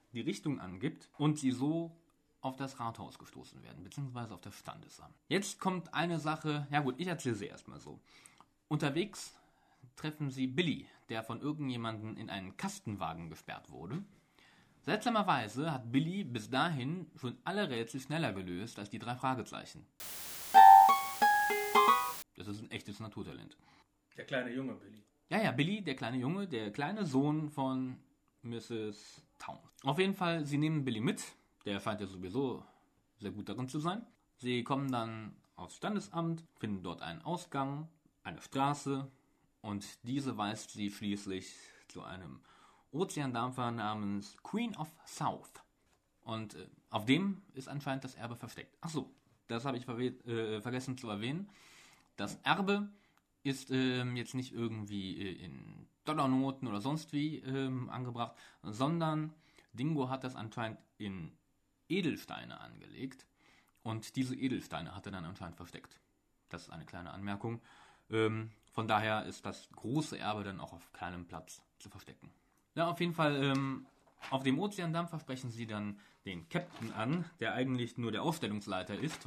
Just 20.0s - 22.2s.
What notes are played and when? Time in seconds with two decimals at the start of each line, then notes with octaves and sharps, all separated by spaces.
20.54 G5 A5 A#5
20.89 C#6
21.22 G#5
21.50 G#4
21.75 G#4 C6 D6 D#6
21.88 B4 C#6 D#6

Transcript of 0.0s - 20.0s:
die Richtung angibt und sie so auf das Rathaus gestoßen werden, beziehungsweise auf das Standesamt. Jetzt kommt eine Sache, ja gut, ich erzähle sie erstmal so. Unterwegs treffen sie Billy, der von irgendjemandem in einen Kastenwagen gesperrt wurde. Seltsamerweise hat Billy bis dahin schon alle Rätsel schneller gelöst als die drei Fragezeichen.